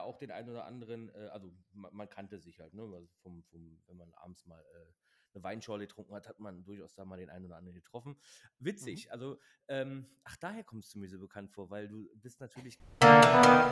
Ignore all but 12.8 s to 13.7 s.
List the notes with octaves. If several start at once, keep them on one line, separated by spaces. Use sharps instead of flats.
D3 A#3
E3
B3
D#3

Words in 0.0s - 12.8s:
auch den einen oder anderen, äh, also man, man, kannte sich halt, ne? Also vom, vom, wenn man abends mal äh, eine Weinschorle getrunken hat, hat man durchaus da mal den einen oder anderen getroffen. Witzig, mhm. also, ähm, ach, daher kommst du mir so bekannt vor, weil du bist natürlich